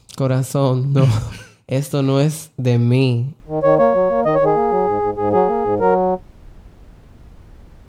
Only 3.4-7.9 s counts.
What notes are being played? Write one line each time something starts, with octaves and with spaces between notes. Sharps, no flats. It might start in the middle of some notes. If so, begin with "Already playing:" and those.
D#3
D#3 C#5
A#3 C#5
F#3
A#3
D#3 D#5
C#5
D#3
G#4
A#3
F#3
G#2
G#2
G#2 G#4
F#3 G#4
A#3
G#2
F#3 A#4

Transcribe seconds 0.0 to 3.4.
corazón, no. Esto no es de mí.